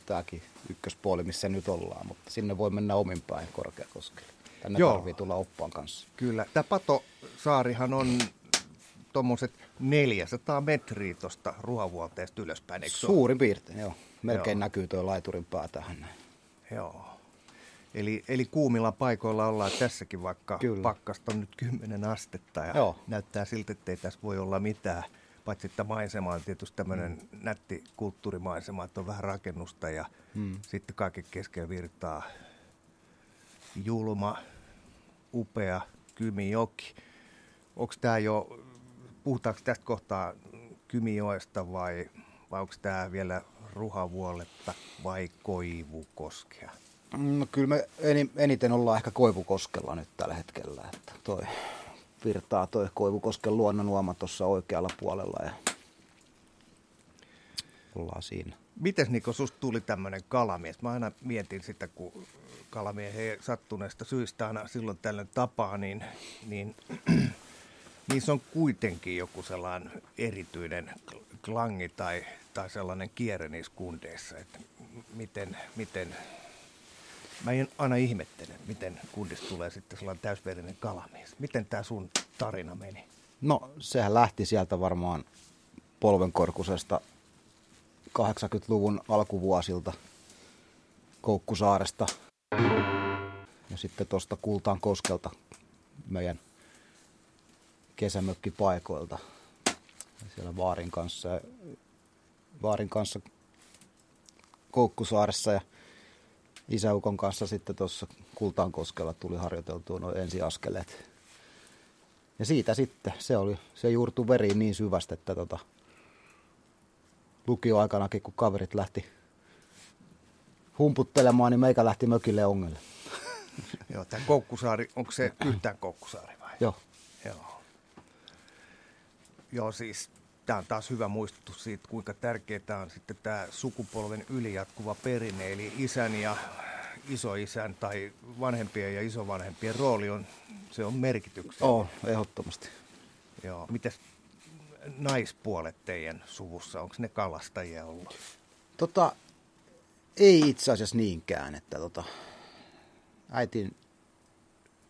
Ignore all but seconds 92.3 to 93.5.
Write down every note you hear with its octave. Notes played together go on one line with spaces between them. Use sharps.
G#2
A#2
G2
A3
G2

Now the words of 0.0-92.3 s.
tämäkin ykköspuoli, missä nyt ollaan, mutta sinne voi mennä omin päin korkeakoskelle. Tänne Joo. tarvii tulla oppaan kanssa. Kyllä. Tämä Patosaarihan on tuommoiset 400 metriä tuosta ruhavuolteesta ylöspäin, eikö? Suurin piirtein, joo. Melkein Joo. näkyy tuo laiturin pää tähän. Joo. Eli, eli kuumilla paikoilla ollaan tässäkin, vaikka Kyllä. pakkasta on nyt 10 astetta ja Joo. näyttää siltä, että ei tässä voi olla mitään. Paitsi että maisema on tietysti tämmöinen mm. nätti kulttuurimaisema, että on vähän rakennusta ja mm. sitten kaiken keskellä virtaa julma, upea Kymijoki. Onko tämä jo, puhutaanko tästä kohtaa Kymijoesta vai, vai onko tämä vielä Ruhavuoletta vai Koivukoskea? No kyllä me eni- eniten ollaan ehkä Koivukoskella nyt tällä hetkellä. Että toi virtaa toi Koivukosken luonnonuoma tuossa oikealla puolella ja ollaan siinä. Mites Niko, susta tuli tämmöinen kalamies? Mä aina mietin sitä, kun kalamiehen sattuneesta syystä aina silloin tällöin tapaa, niin, niin niissä on kuitenkin joku sellainen erityinen klangi tai, tai sellainen kierre niissä kundeissa, että miten, miten Mä en aina ihmettelen, miten kundista tulee sitten sellainen täysverinen kalamies. Miten tämä sun tarina meni? No sehän lähti sieltä varmaan polvenkorkusesta 80-luvun alkuvuosilta Koukkusaaresta